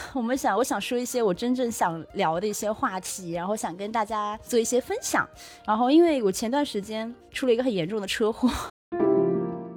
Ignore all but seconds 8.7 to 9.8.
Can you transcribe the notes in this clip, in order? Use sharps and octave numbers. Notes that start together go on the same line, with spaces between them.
F4
C#3 E4 G4
F3
A#3